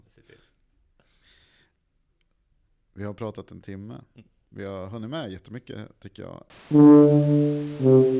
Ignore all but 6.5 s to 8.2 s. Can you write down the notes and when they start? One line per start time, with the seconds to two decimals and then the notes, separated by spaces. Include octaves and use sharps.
6.73 D3
7.82 C3